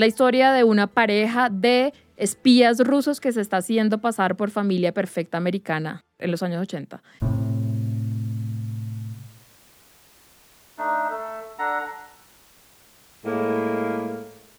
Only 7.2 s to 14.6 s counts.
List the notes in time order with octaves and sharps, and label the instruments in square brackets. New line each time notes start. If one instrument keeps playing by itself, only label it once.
[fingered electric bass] A2 C3
[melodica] A3 D4 D#4
A3 A4
D4 A4 F#5 A#5
[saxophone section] A2 G#3 A#3